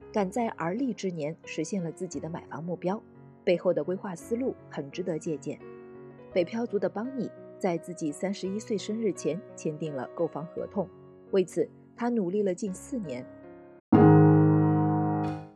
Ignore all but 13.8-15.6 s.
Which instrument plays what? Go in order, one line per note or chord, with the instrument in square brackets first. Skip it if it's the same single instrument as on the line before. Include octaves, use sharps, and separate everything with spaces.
[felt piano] G#2 D#3 G#3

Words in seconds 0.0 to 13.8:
赶在而立之年实现了自己的买房目标，背后的规划思路很值得借鉴。北漂族的邦尼在自己三十一岁生日前签订了购房合同，为此他努力了近四年。